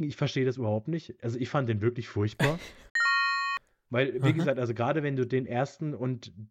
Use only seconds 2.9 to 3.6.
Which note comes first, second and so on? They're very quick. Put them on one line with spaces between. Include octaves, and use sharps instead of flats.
A#6 F6 C#6